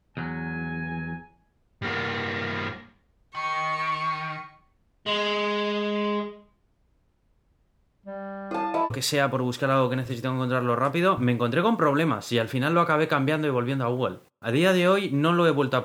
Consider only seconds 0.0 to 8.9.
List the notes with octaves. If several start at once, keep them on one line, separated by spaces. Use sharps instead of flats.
E2 F#3 G#5
G2 A#3
D#3 C#6
G#3
G3
E4 A5 D#6
E4 D#5 A5